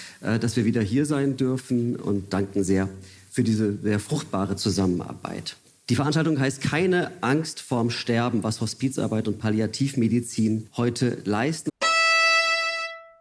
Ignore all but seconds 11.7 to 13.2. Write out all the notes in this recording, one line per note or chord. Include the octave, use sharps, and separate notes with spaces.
E5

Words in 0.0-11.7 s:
äh, dass wir wieder hier sein dürfen und danken sehr für diese sehr fruchtbare Zusammenarbeit. Die Veranstaltung heißt Keine Angst vorm Sterben, was Hospizarbeit und Palliativmedizin heute leisten.